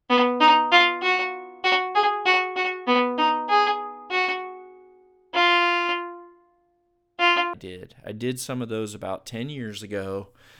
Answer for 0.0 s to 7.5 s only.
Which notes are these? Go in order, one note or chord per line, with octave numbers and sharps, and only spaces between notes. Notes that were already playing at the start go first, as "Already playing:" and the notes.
B3
D#4
F4
F#4
F#4
G#4
F#4
F#4
B3
D#4
G#4
F#4
F4
F4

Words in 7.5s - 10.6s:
did. I did some of those about ten years ago